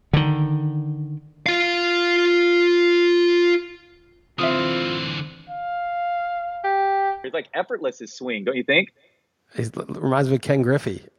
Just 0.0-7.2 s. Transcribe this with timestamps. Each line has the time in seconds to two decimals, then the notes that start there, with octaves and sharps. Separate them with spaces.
0.13 D3 D#3
1.46 F4 F5
4.39 D3 E3 C4 F4 E5 D#6
5.50 F5
6.64 G4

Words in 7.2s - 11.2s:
He's like effortless his swing, don't you think? It reminds me of Ken Griffey.